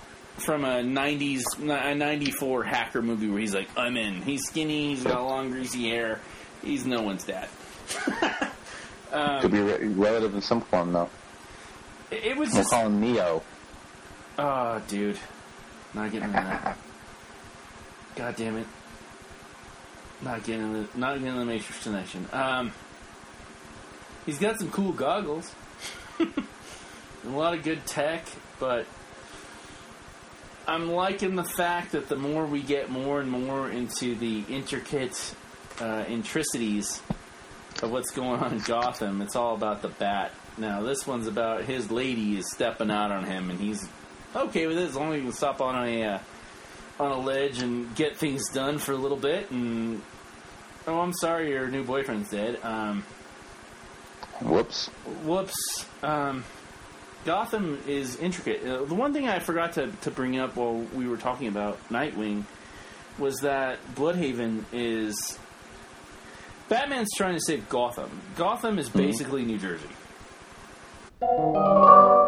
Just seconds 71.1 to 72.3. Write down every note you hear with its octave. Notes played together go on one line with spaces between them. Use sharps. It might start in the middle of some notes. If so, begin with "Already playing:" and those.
B3 F5
D#3
G3 D#5
D5
G3 C#5
C#5
B3 D5
B3